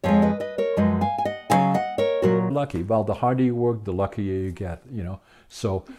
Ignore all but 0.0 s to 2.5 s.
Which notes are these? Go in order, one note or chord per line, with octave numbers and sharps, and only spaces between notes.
F2 F3 G#3 C#5 F5
B4 D#5
B4 D#5
A#4 C#5
F#2 F3 G#3 B4 D#5
F5 G#5
G#5
D#5 F#5
F#2 C#3 F#3 F5 G#5
D#5 F#5
A#4 C#5
A#2 F#3 F#4 A#4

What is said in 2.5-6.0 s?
lucky. Well, the harder you work, the luckier you get, you know. So